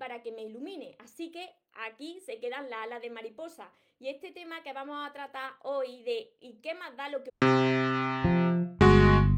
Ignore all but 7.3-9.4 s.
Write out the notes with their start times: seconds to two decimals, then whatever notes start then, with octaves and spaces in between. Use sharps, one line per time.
7.42 C3
8.24 F3
8.81 G1 G#3 F#4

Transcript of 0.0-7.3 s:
para que me ilumine. Así que aquí se quedan las alas de mariposa. Y este tema que vamos a tratar hoy de ¿y qué más da lo que